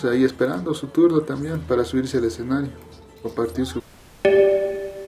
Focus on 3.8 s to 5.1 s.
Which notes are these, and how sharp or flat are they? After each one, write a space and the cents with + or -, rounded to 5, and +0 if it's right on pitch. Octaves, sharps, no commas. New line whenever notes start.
G4 +0 D5 +0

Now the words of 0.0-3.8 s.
ahí esperando su turno también para subirse al escenario, compartir su